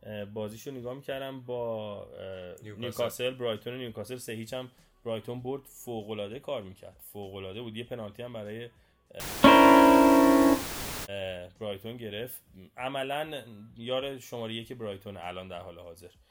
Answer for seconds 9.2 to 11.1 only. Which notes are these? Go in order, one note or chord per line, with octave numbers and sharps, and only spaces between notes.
C#4 D4 E4 A#4 C5